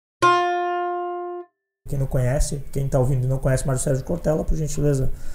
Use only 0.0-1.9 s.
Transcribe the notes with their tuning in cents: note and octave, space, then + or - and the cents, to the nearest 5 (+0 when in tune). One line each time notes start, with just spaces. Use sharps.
F4 +20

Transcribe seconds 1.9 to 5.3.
Quem não conhece, quem está ouvindo e não conhece Mário Sérgio Cortella, por gentileza,